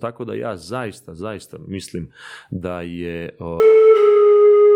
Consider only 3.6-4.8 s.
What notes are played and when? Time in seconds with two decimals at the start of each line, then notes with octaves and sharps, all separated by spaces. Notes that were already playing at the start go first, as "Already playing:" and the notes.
Already playing: A4
3.95 G#4